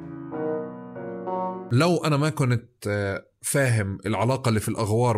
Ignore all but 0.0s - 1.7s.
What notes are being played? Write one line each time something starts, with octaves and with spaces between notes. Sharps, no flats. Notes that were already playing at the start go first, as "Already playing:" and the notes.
Already playing: E2 C#3 E3
B2 D#3 F#3 B3 F#4 A#4
A#2 F#3 C#4 F#4 A#4
F#3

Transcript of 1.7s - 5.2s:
لو أنا ما كنت آه، فاهم العلاقة اللي في الأغوار